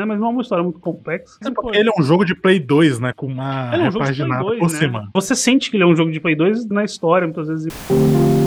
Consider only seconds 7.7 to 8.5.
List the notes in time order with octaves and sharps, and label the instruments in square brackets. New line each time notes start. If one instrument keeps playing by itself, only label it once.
[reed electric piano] D3 F3 A3 C4 G4
F4